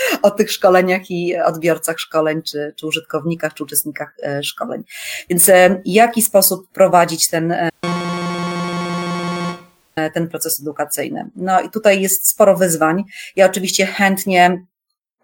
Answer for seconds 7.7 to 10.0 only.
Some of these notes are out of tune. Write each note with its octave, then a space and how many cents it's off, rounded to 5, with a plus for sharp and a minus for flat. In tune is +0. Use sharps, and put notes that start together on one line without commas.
F3 +0 C#6 +0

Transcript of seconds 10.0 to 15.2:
ten proces edukacyjny? No i tutaj jest sporo wyzwań. Ja oczywiście chętnie